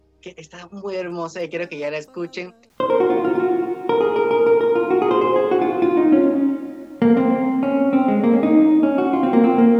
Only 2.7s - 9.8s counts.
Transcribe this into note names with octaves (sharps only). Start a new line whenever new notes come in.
C5
A#4
F#4
F4
F4
F4
F#4
A#4
G#4
A#4
A#4
A#4
A#4
F4
F#4
G#4
C5
C5
G#4
F#4
F4
F4
D#4
C#4
A#3
C4
C#4
C4
G#3
A#3
C#4
D#4
C#4
F#4
F4
C4
A#3
C4
A#3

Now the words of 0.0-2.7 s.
que está muy hermosa y quiero que ya la escuchen